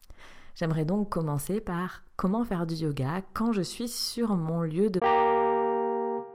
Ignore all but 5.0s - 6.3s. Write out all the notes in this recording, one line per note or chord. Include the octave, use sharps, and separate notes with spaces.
A#3 G4 A#5